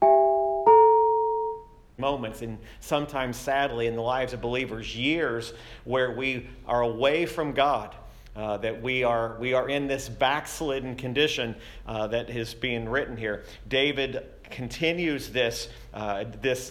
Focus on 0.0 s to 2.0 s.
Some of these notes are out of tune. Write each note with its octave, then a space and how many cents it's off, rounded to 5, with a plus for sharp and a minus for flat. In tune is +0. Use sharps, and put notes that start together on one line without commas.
G4 +0 E5 +10 G#5 -40
A4 +0 A#5 +5